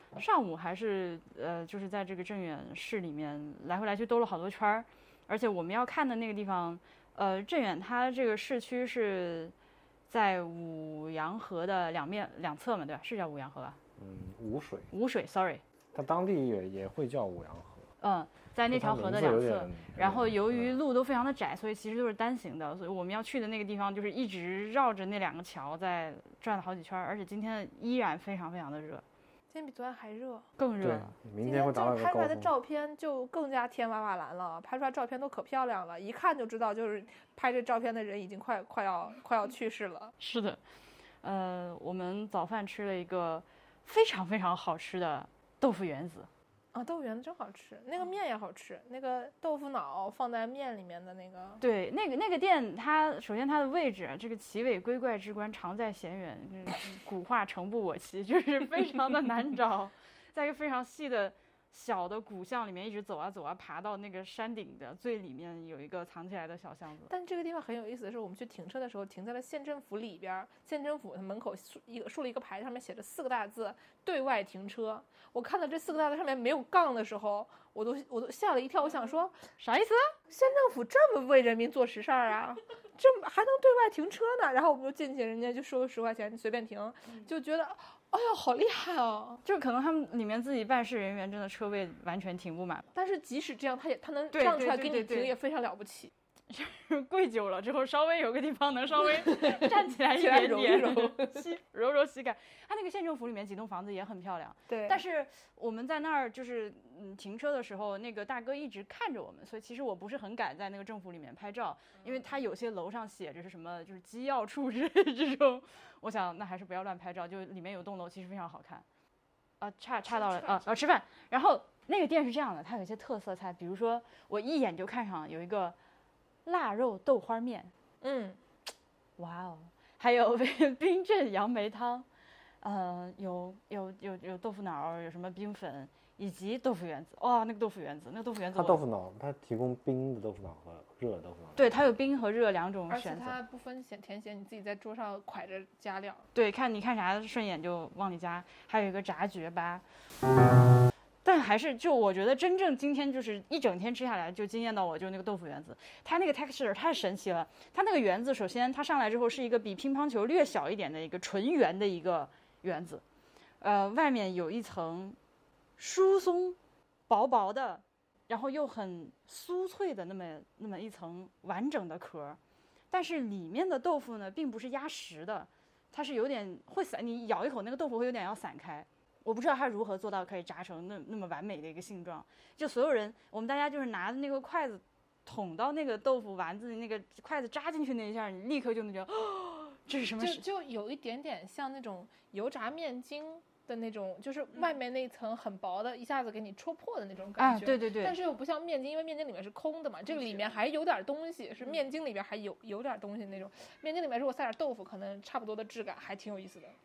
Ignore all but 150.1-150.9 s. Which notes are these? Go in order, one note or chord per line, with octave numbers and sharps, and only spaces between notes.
C3
B2
B2